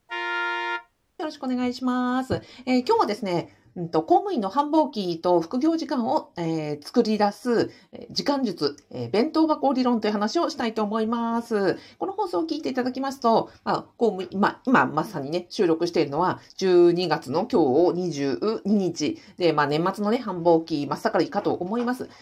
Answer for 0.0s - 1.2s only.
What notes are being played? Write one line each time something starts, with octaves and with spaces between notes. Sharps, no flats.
F4 A#4